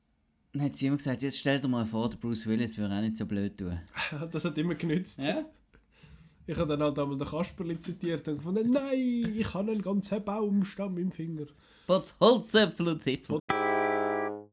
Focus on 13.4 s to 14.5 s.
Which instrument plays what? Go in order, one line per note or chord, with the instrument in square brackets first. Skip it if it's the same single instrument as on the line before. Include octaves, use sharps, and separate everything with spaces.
[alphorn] G#2 [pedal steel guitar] E4 G4 E5